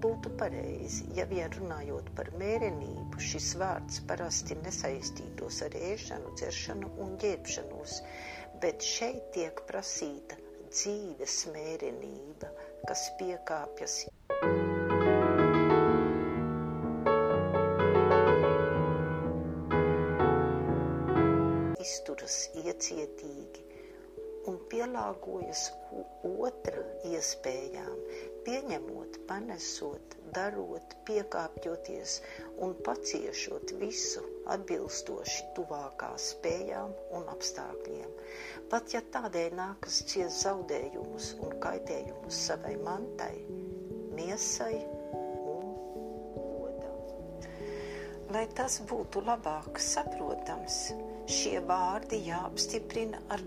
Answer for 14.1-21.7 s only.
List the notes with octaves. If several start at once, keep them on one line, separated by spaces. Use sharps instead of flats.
C#5
F#2 E3 G#4 B4
F#2 E3 G#4 B4
G#4
D#4 F#4
E4 G#4
D#2 D#3 E4 G#4
E4 G#4
F#4 A4
D#2 D#3
D#2 D#3
D#2 D#3
A4 C#5
F#2 D#3 C#5
A4 C#5
F#2 D#3 G#4 B4
F#4 A4
A4 C#5
E2 D#3 G#4 B4
A4 C#5
E2 D#3
E2 D#3
E2 D#3 G#4 B4
E2 C#3 E3 F#4 A4
E2 C#3 E3
F#4
F#2 C#3 E3 E4 G#4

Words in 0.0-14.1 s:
būtu pareizi, ja vien runājot par mērenību, šis vārds parasti nesaistītos ar ēšanu, dzeršanu un ģērbšanos, bet šeit tiek prasīta dzīves mērenība, kas piekāpjas,